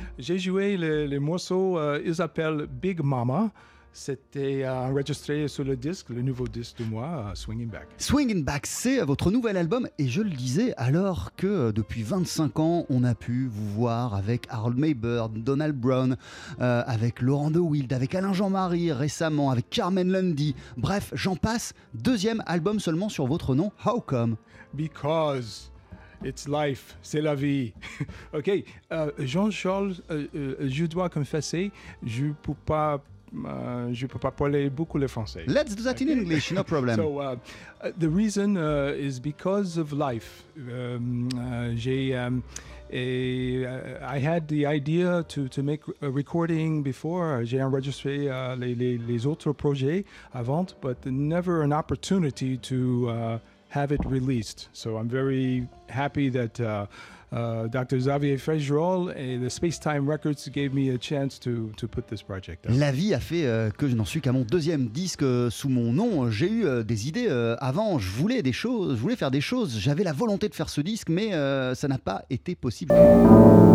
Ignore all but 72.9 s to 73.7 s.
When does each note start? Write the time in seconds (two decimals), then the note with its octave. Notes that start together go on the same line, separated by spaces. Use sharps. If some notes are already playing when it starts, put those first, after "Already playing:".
Already playing: A#1 D5
73.04 A#1
73.24 A2
73.46 A#1